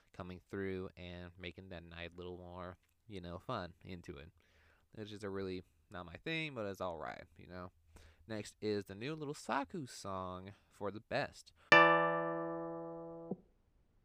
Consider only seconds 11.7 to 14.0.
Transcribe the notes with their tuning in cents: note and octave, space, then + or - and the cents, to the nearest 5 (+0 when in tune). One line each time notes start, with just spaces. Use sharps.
E3 +15 D5 +0 A5 +25